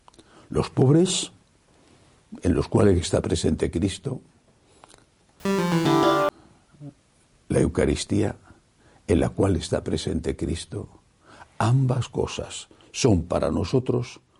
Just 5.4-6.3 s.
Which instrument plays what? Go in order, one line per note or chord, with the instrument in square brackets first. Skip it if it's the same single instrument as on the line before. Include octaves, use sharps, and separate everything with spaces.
[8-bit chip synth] G3
F3
E3
[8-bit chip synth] D3 [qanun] E4 G4
[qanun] D4 F4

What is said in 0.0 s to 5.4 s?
Los pobres, en los cuales está presente Cristo,